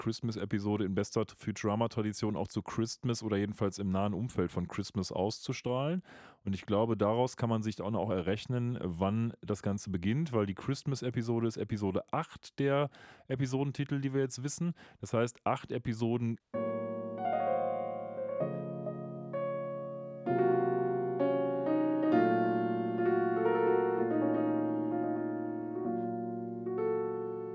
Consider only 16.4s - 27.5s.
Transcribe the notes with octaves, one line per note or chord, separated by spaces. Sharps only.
A2 F#3 A#3 C#5
F#5
F5
D#5
C#5
C5
C5
C#5
C#3 F3 A3 D#5
D#5
C#5
C3 F#3 A#3 F4
F#4
F4
C#4
D#4
D#4
A#2 F#3 A3 F4
F4
F#4
A4
A#4
A4
F#4
A#2 A3 F4
D#4
C#4
D#4
F4
D#4
F4
F#4
A#2 F#3 A#3 F4
F#4
A4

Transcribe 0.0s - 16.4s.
Christmas-Episode in bester Futurama-Tradition auch zu Christmas oder jedenfalls im nahen Umfeld von Christmas auszustrahlen. Und ich glaube, daraus kann man sich auch noch errechnen, wann das Ganze beginnt, weil die Christmas-Episode ist Episode 8 der Episodentitel, die wir jetzt wissen. Das heißt, acht Episoden